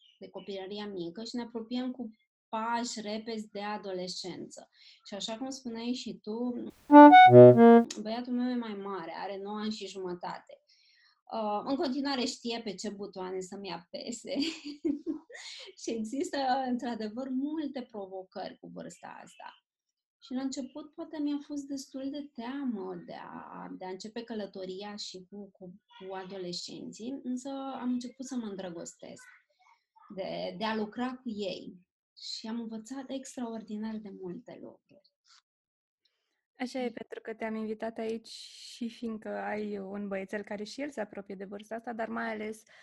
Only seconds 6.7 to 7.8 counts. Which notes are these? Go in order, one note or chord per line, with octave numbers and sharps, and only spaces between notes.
D4
F#5
B2
A#3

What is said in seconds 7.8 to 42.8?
băiatul meu e mai mare, are 9 ani și jumătate. Uh, în continuare știe pe ce butoane să-mi apese și există, într-adevăr, multe provocări cu vârsta asta. Și la început poate mi-a fost destul de teamă de a, de a începe călătoria și cu, cu, cu adolescenții, însă am început să mă îndrăgostesc de, de a lucra cu ei și am învățat extraordinar de multe lucruri. Așa e, pentru că te-am invitat aici și fiindcă ai un băiețel care și el se apropie de vârsta asta, dar mai ales